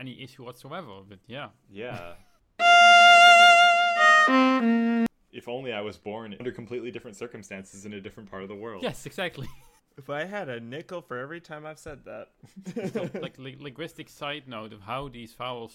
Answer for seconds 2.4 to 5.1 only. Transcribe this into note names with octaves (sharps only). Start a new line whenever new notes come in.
F5
D#5
C4
A#3